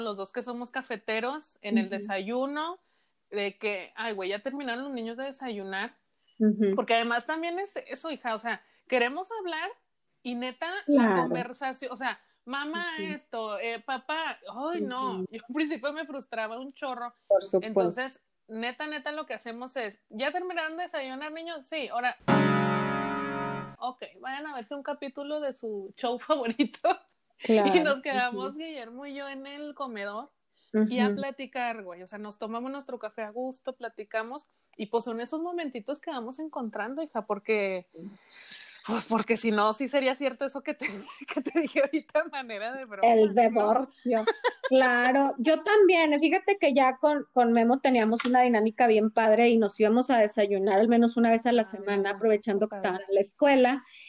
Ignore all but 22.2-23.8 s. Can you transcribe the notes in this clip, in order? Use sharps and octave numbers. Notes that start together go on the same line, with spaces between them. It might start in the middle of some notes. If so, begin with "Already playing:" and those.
C#3 F#3 G#3 D4